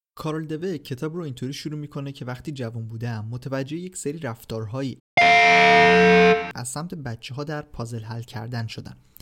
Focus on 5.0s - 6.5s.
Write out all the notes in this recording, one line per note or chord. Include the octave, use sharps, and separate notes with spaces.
A4 F5